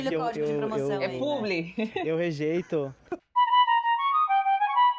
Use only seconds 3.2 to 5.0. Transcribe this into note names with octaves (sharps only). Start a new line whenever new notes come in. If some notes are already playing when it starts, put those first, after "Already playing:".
B5
A#5
B5
A#5
A#5
C#6
D#6
G5
G5
G#5
C#6
B5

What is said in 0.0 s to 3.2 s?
código de eu, promoção eu, É aí. publi. eu rejeito.